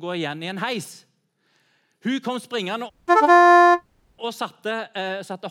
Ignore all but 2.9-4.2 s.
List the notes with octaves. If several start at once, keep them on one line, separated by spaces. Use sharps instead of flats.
F4
A4
D4
F4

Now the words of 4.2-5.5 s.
og satte, eh, satte